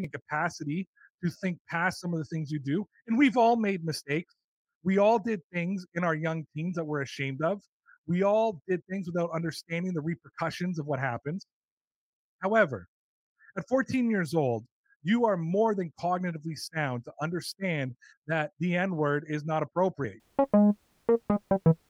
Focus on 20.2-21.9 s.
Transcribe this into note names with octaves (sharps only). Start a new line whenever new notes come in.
C#4
G#3
A#3
G#3
G3
E3